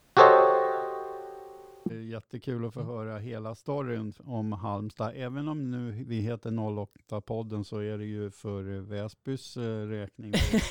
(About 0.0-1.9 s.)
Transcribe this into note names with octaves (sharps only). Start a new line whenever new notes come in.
F#4 G4 A4 C5 C#5 D#5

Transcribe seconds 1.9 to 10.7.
jättekul att få höra hela storyn om Halmstad. Även om nu vi heter 08-podden så är det ju för Väsbys eh, räkning.